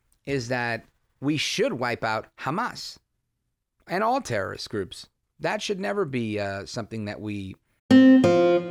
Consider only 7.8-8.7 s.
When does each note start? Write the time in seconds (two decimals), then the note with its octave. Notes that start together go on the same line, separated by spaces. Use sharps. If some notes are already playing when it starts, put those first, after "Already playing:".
7.91 C4
8.24 F3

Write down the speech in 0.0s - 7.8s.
is that we should wipe out Hamas and all terrorist groups. That should never be uh, something that we